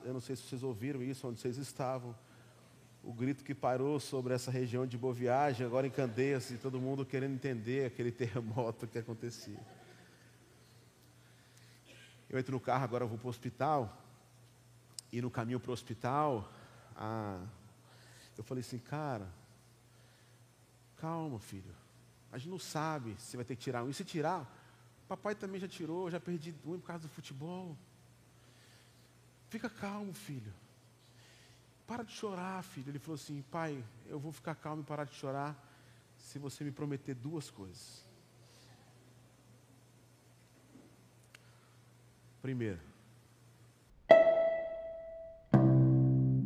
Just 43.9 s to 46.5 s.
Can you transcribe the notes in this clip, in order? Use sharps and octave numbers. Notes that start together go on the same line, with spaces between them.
E5
C2